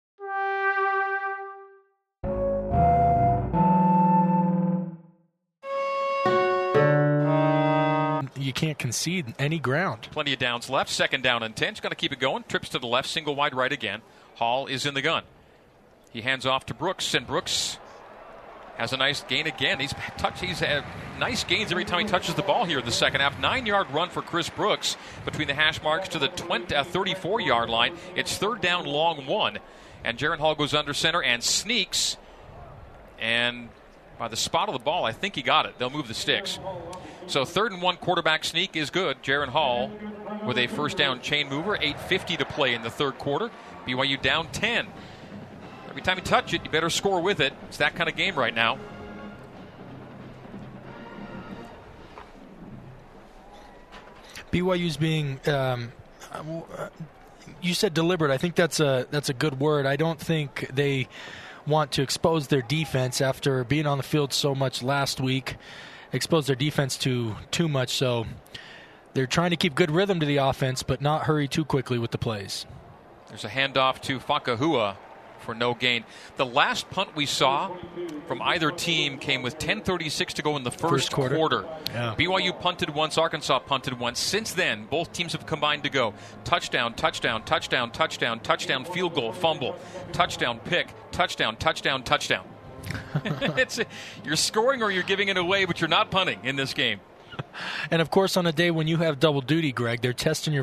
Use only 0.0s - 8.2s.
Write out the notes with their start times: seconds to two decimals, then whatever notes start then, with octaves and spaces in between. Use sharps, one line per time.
0.21 G4
2.24 G#1 C#5
2.71 D#2 C3 E3 F5
3.16 A#1 G2 B2
3.53 E3 F#3 A5
5.67 C#5
6.26 F#4
6.74 D3
7.24 D#3